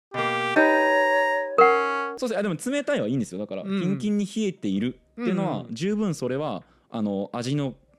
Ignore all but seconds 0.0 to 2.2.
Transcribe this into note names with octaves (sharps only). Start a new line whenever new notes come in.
B2 A#3 G4
D#4 G4 B4 C#5 A#5
C#4 A#4 F#5